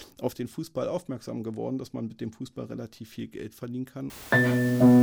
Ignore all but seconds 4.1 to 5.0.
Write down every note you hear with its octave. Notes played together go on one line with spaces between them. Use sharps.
B2 B3 A6
B2 B3